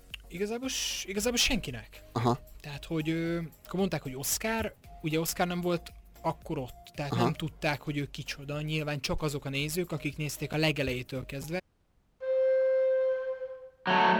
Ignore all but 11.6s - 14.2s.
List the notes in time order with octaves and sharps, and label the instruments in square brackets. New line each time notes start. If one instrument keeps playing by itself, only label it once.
[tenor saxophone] C5
[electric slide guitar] F#3 A3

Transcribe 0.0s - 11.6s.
Igazából, igazából senkinek. Aha. Tehát, hogy akkor mondták, hogy Oscar, ugye Oscar nem volt akkor ott, tehát Aha. nem tudták, hogy ő kicsoda, nyilván csak azok a nézők, akik nézték a legelejétől kezdve,